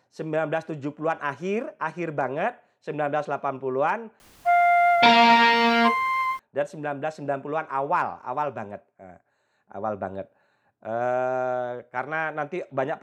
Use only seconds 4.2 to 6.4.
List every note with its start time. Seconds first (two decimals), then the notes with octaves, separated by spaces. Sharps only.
4.45 F5
5.03 A#3 A#4
5.84 C6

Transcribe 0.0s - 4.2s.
1970-an akhir, akhir banget, 1980-an